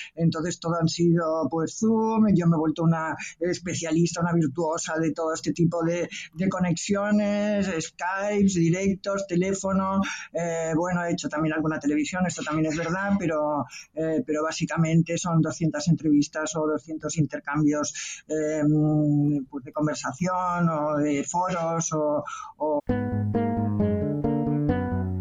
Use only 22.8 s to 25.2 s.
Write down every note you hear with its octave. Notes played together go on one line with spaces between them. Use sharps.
G#2 B3
G#2
G#2 A#3
G#2
F#2 G#3
D3
D3 A#3
D3
F#2 B3
F#2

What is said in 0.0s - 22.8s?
Entonces todo han sido pues Zoom, yo me he vuelto una especialista, una virtuosa de todo este tipo de, de conexiones, Skype, directos, teléfono, eh, bueno, he hecho también alguna televisión, esto también es verdad, pero, eh, pero básicamente son 200 entrevistas o 200 intercambios eh, pues de conversación o de foros o,